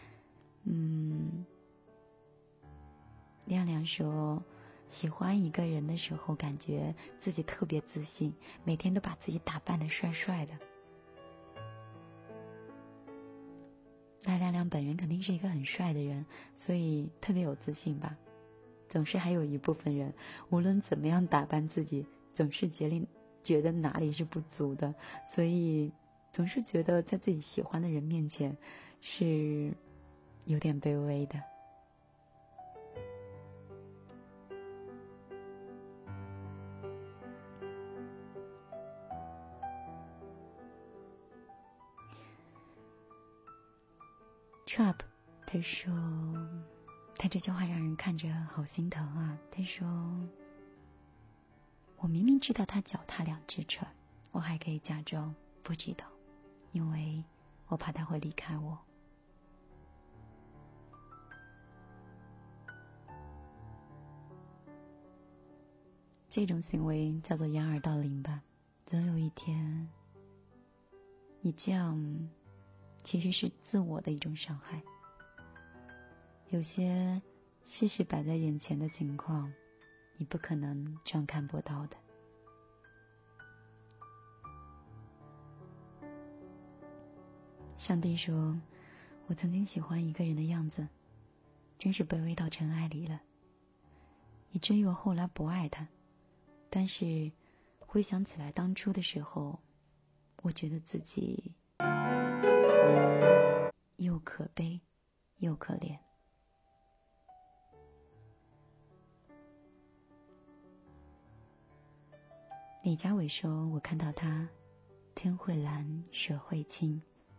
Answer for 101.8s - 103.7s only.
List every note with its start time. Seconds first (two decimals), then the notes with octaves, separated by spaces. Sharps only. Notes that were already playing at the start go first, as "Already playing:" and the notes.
Already playing: D2 F4
102.04 B3
102.43 G#3 G#4 B4
102.63 C#5
102.69 B4 D5
102.82 D3
102.95 C#5 F5
103.21 F#1 B4 D5